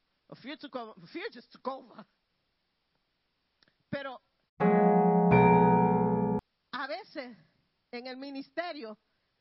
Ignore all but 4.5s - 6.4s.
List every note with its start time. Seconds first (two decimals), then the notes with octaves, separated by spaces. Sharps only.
4.60 F3 F#3 G#3 A#3
5.31 B1 B3 G#4 A#5 D7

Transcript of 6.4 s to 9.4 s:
a veces en el ministerio